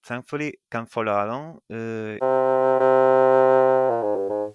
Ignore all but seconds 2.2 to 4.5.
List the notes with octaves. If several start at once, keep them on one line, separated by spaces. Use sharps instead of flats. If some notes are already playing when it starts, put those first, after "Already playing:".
Already playing: C3
C3
A#2
G#2
G2
G#2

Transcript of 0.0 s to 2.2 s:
thankfully can follow along uh,